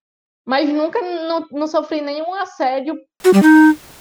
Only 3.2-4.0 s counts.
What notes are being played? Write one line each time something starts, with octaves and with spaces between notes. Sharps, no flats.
F#4
G3
D#4